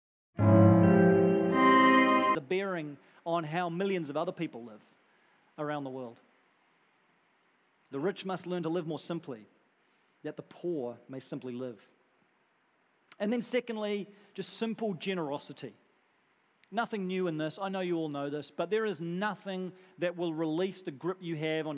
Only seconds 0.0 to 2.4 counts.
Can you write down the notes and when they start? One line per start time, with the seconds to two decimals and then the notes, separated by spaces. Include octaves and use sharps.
0.39 G#2 F3 G#3 C#4 E4
0.83 G4
1.51 C4 D#5 C6